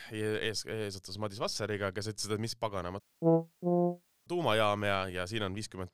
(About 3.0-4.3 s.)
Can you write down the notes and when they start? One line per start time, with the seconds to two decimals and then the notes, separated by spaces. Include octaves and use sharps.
3.23 E3
3.63 F3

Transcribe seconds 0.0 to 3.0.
ees, eesotsas Madis Vasseriga, kes ütlesid, et mis paganama